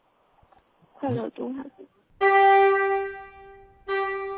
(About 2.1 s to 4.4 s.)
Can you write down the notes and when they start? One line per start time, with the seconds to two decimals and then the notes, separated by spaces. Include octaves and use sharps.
2.21 G4
3.89 G4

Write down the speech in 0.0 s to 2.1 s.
快乐多还是？